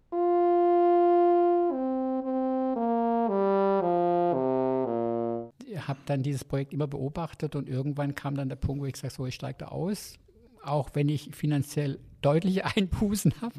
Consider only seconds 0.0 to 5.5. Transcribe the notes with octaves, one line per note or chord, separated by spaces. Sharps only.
F4
C4
C4
A#3
G3
F3
C3
A#2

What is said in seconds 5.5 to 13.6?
habe dann dieses Projekt immer beobachtet und irgendwann kam dann der Punkt, wo ich sage, so, ich steige da aus, auch wenn ich finanziell deutliche Einbußen habe.